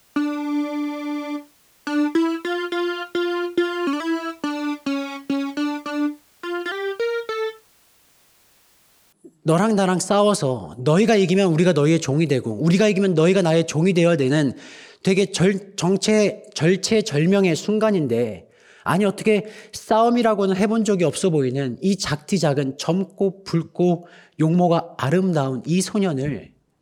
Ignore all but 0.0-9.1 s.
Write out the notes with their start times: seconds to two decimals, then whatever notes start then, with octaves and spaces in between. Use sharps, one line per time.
0.16 D4
1.87 D4
2.15 E4
2.45 F4
2.72 F4
3.15 F4
3.57 F4
3.87 C#4
3.93 D4
4.00 E4
4.44 D4
4.86 C#4
5.30 C#4
5.57 D4
5.86 D4
6.43 F4
6.66 F4
6.72 G4
7.00 A#4
7.29 A4